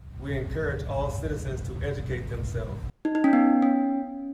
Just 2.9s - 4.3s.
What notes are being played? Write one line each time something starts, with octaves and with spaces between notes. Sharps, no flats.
D#4
D#4
C#4
B3
C#4